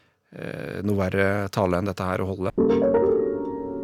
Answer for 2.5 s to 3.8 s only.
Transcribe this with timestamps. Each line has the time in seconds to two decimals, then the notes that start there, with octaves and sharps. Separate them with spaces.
2.57 C#3 G3 A#3 A4
2.70 A#4
2.82 C#5
2.94 A#4
3.02 G4
3.07 A4